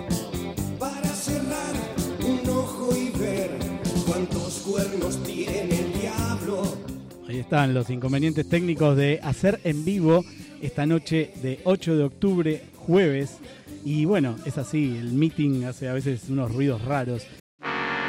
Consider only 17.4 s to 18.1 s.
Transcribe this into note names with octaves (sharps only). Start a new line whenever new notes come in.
D2 C#3 F#3 A#3 D4